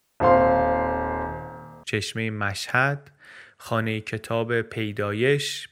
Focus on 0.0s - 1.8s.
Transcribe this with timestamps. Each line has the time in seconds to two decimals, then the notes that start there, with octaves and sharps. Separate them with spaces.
0.20 D#1 C4 F5 C6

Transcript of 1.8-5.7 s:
چشمه مشهد، خانه کتاب پیدایش،